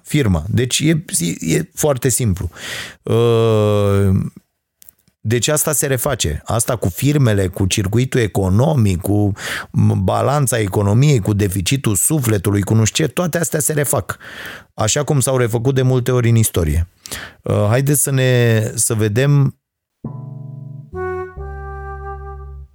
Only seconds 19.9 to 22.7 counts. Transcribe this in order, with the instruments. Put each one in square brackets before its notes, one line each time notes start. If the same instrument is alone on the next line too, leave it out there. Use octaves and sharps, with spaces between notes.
[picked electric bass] B2 D3 A3
[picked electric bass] F2 [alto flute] F#4
[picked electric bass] C#2 [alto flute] G4